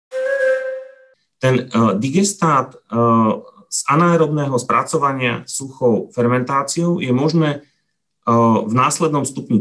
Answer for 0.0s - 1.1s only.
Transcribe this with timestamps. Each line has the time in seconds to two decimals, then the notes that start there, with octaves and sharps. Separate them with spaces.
0.13 C5
0.26 C#5
0.39 C5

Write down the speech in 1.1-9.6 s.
Ten digestát z anaerobného spracovania suchou fermentáciou je možné v následnom stupni